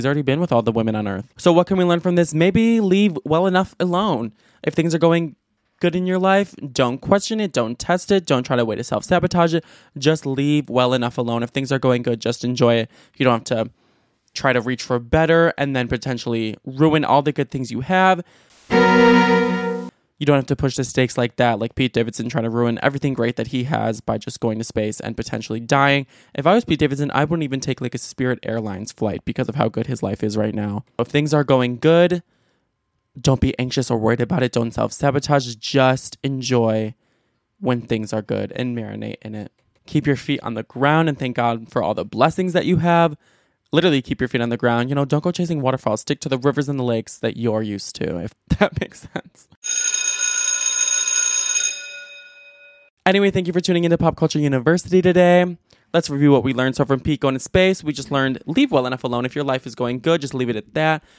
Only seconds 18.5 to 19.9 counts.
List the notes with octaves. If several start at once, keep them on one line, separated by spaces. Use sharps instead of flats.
F#3 B3 A#4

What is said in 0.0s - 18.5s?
already been with all the women on Earth. So, what can we learn from this? Maybe leave well enough alone. If things are going good in your life, don't question it, don't test it, don't try to way to self sabotage it. Just leave well enough alone. If things are going good, just enjoy it. You don't have to try to reach for better and then potentially ruin all the good things you have.